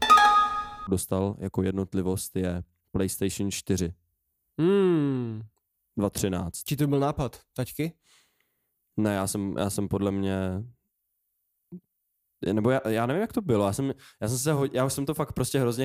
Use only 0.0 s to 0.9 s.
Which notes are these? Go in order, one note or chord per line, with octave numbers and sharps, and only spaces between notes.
A5
D#6
G#5
D#6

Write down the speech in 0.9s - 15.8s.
dostal jako jednotlivost, je PlayStation 4 Hmm. 2013. Či to byl nápad, taťky? Ne, já jsem, já jsem podle mě nebo já, já nevím, jak to bylo. Já jsem, já jsem se já jsem to fakt prostě hrozně